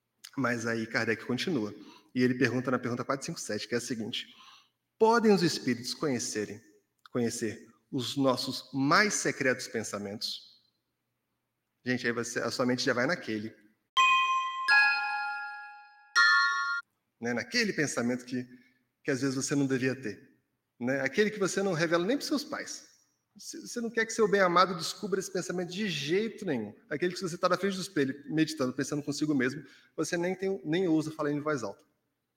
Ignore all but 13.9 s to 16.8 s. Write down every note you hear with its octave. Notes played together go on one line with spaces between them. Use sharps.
C6 B6 D#7
G#5 A5 F6 G#6
C#6 D#6 F6 A6 A#6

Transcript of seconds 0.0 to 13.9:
Mas aí Kardec continua. E ele pergunta na pergunta 457, que é a seguinte: Podem os espíritos conhecerem, conhecer os nossos mais secretos pensamentos? Gente, aí você, a sua mente já vai naquele,